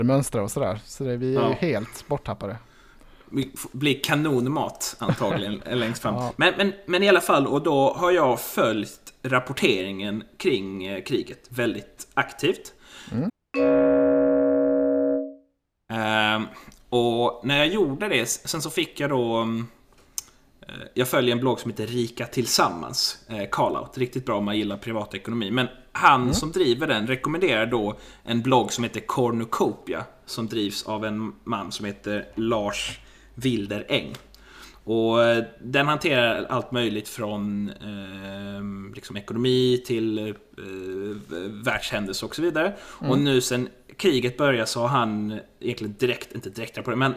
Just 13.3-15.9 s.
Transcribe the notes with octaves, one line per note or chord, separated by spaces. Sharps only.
C#4 B4 C#5 D#5